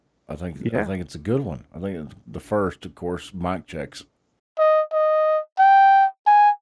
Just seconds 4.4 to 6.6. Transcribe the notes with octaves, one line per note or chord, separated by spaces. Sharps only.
D#5
D#5
G5
G#5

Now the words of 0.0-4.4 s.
I think I think it's a good one. I think the first, of course, mic checks